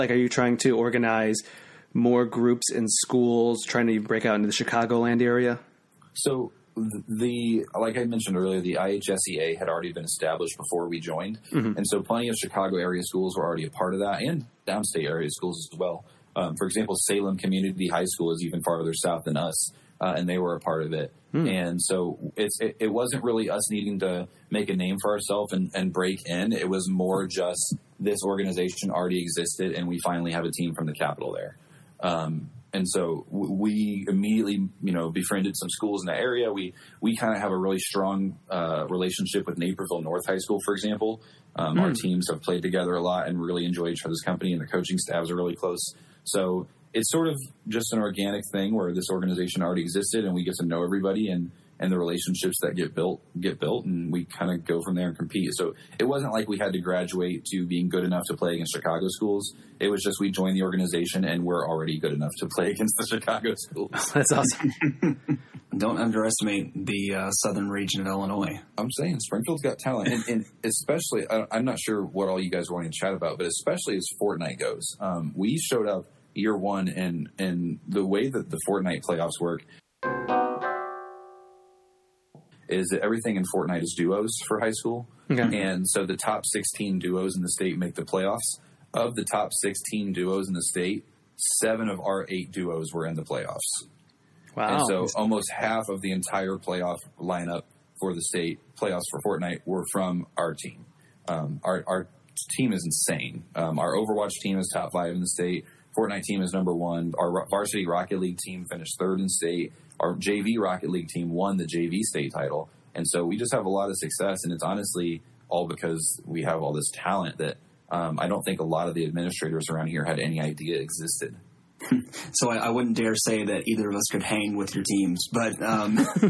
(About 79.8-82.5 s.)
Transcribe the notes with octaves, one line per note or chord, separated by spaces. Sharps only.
C#2 B2 C5
B3 C4 D#4 F#4 G4
F#4 G4 C5 D5 E5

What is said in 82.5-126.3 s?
is that everything in Fortnite is duos for high school, Okay. and so the top 16 duos in the state make the playoffs. Of the top 16 duos in the state, seven of our eight duos were in the playoffs. Wow. And so almost half of the entire playoff lineup for the state playoffs for Fortnite were from our team. Um, our, our team is insane. Um, our Overwatch team is top five in the state. Fortnite team is number one. Our varsity Rocket League team finished third in state. Our JV Rocket League team won the JV state title. And so we just have a lot of success. And it's honestly all because we have all this talent that um, I don't think a lot of the administrators around here had any idea existed. So I, I wouldn't dare say that either of us could hang with your teams, but um,